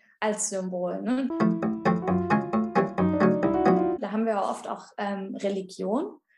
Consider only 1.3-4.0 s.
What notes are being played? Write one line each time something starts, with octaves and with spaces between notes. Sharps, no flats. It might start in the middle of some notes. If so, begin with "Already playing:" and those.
Already playing: E4
F3 A3
A1
A2 F3 A3 C4
F#4
F#2 F4
C#3 E3 G#3 C#4
A2
E3 G3 A#3 C#4
F#2 D#4
D4
C#3 F#3 A3
C2 E4
F#4
B2 F#3 B3 F4
F4